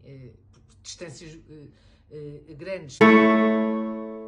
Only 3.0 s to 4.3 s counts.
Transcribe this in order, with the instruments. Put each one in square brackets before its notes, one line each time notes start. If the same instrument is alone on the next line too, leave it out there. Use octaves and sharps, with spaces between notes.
[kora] A3 E4 C#5